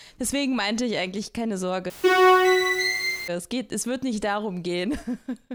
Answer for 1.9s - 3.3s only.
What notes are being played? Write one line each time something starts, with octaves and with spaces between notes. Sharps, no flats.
F#4
B6
C7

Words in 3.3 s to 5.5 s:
Es geht, es wird nicht darum gehen.